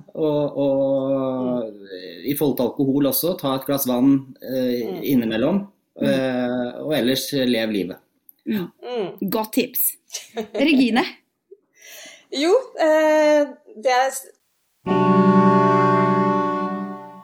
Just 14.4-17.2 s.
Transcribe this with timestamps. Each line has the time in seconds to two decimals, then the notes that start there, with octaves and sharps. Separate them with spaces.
14.87 C3 F#3 G3 D4 F#4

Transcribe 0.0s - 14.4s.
og, og, i forhold til alkohol også, ta et glass vann mm. innimellom. Mm. og ellers lev livet. Ja. Mm. Godt tips. Regine? jo, det er